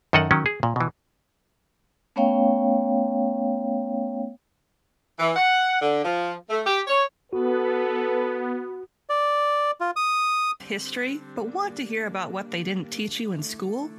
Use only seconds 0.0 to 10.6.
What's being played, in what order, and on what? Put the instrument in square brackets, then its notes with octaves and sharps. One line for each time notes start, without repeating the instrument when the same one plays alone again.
[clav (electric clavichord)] F#2 D#3 A4 D#5 F#5
D#3 F#3 C#4
G#4
A#2
B2 E3
[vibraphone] A3 B3 C#4 C#5 F5 G5
[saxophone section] E3
F#5
D3
F3
A3
G4
C#5
[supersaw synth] B3 [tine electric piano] F#4 [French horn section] A4 B4
[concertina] D5
F4
D#6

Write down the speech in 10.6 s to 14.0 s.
history but want to hear about what they didn't teach you in school?